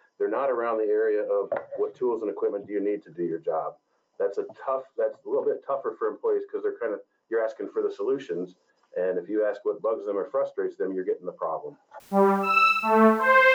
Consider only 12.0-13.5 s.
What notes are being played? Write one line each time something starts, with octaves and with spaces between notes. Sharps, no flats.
G3
E6
A3
C5